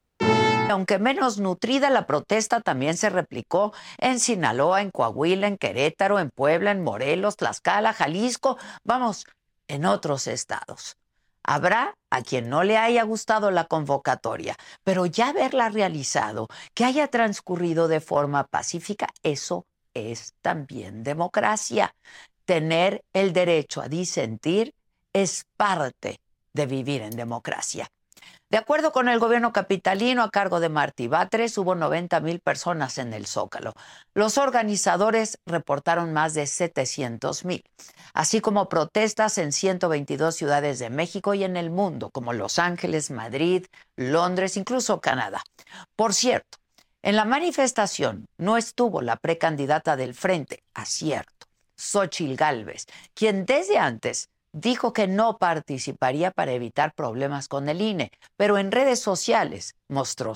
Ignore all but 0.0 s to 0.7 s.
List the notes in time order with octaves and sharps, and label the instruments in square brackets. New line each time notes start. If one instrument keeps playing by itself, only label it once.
[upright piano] B1 A2 F#3 [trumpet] A4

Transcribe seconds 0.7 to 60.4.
aunque menos nutrida, la protesta también se replicó en Sinaloa, en Coahuila, en Querétaro, en Puebla, en Morelos, Tlaxcala, Jalisco, vamos, en otros estados. Habrá a quien no le haya gustado la convocatoria, pero ya haberla realizado, que haya transcurrido de forma pacífica, eso es también democracia. Tener el derecho a disentir es parte de vivir en democracia. De acuerdo con el gobierno capitalino a cargo de Martí Batres, hubo 90 mil personas en el Zócalo. Los organizadores reportaron más de 700 mil, así como protestas en 122 ciudades de México y en el mundo, como Los Ángeles, Madrid, Londres, incluso Canadá. Por cierto, en la manifestación no estuvo la precandidata del Frente, acierto Xochil Gálvez, quien desde antes dijo que no participaría para evitar problemas con el INE, pero en redes sociales mostró